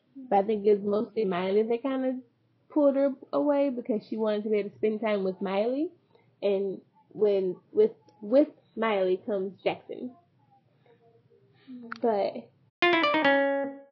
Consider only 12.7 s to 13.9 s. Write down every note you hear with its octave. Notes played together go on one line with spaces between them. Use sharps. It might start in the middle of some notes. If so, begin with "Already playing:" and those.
F4
E4
D5
D#4
C#4